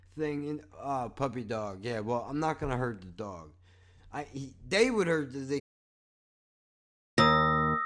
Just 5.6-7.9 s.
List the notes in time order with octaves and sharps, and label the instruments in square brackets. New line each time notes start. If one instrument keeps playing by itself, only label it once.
[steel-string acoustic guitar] D#2 [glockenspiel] D#6 E6 A#6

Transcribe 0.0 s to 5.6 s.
thing in uh, puppy dog. Yeah, well, I'm not gonna hurt the dog. I he, they would hurt the, the